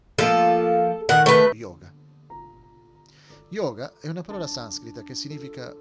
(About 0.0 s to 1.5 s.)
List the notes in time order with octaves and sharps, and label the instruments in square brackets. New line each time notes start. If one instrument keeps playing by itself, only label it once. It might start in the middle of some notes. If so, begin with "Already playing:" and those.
[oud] F3 A#3 F4 [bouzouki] A4
[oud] D#3 F#4 A#4 [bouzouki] F#5
[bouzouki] A3 B4